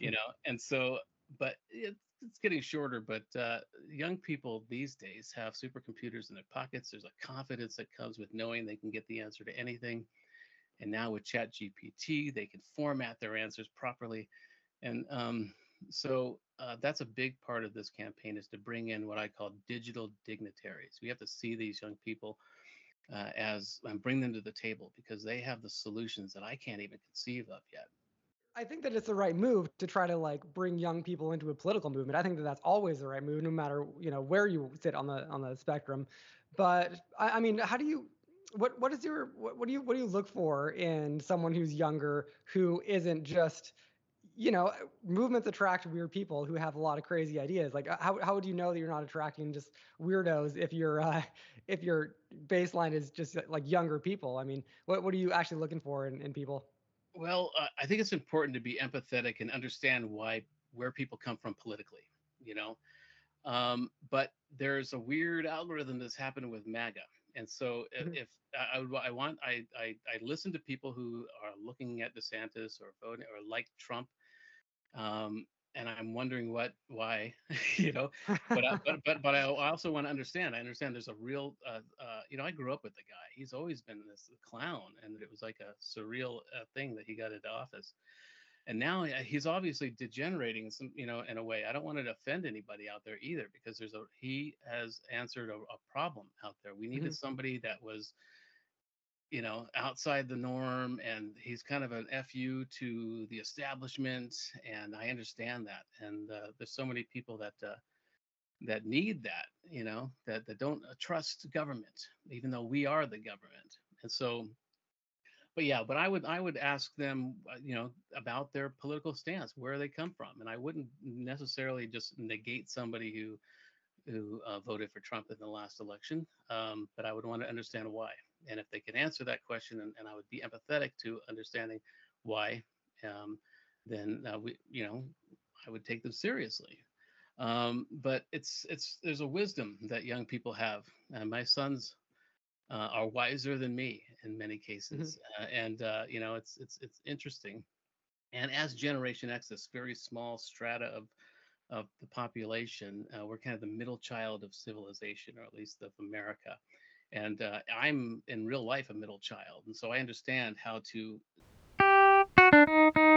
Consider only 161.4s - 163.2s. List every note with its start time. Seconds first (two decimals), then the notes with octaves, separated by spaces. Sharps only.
161.80 G4
162.38 F#4
162.53 D4
162.67 D#4
162.96 D#4